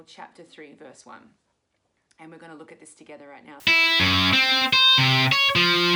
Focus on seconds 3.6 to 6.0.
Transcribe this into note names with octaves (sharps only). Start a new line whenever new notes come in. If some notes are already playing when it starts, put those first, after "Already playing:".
E4
F#2
C4
C5
C3
C#5
F3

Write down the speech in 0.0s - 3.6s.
chapter 3, verse 1. And we're going to look at this together right now.